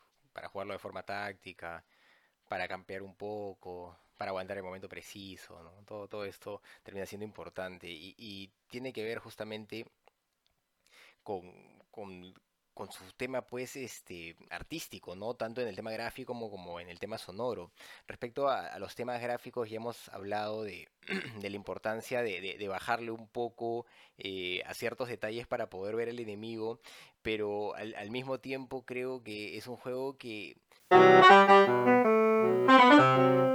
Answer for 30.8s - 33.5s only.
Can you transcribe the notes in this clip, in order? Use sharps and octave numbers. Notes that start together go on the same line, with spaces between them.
C3 E3 F#3 G3 F#4
F#4
G3 G4
G3 G4
B2 G3
B3
A3
B2 F#3
C4
B3
D4
C3 C4
C3 F#3